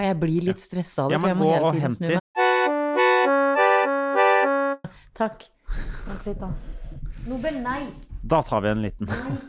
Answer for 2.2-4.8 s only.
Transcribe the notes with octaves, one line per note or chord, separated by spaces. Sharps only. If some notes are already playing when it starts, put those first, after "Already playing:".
F#4 B4 F#5 A5
D4
F#4 B4 F#5 A5
C#4
G4 B4 D5 A5
C#4
G4 B4 D5 A5
C#4